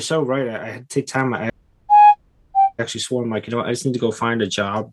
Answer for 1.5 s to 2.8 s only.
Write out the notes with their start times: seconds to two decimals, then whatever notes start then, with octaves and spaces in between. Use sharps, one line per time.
1.90 G#5
2.55 G5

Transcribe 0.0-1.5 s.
so right. I, I had to take time. I